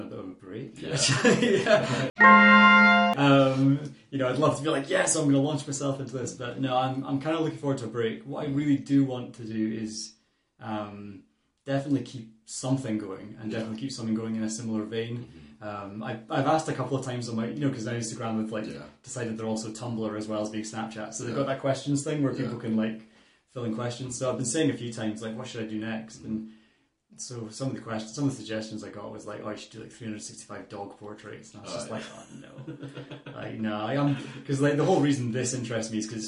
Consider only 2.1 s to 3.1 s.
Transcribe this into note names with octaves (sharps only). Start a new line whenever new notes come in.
G#3 A4 C5 F5 A#6